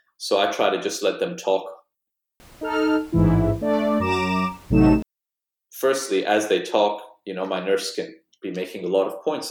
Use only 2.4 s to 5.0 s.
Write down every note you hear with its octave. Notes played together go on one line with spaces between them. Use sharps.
D#4 A4 F6
A1 G#2 E3 E4
A3 D4 D5
F#2 A#5 D6 E7
A1 C3 F#3 A3 D#4 E7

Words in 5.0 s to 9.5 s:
firstly as they talk you know, my nurse can be making a lot of points.